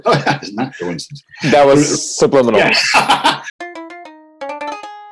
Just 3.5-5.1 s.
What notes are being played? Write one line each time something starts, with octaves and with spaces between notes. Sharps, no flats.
F4
E4
F4
D#4
C#4
D4
D4
A4
G#4
G#4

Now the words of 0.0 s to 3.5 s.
Oh, isn't that coincidence? That was subliminal. Yeah.